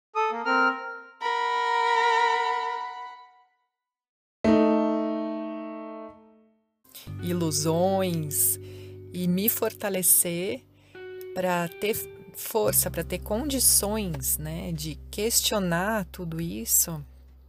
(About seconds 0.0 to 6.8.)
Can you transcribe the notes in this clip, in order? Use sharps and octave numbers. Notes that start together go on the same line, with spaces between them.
A4 D#6
A#3
C4 A#4 F6
A#4 F#5 B5
A3 D#4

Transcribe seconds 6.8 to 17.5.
ilusões e me fortalecer para ter força, para ter condições, né, de questionar tudo isso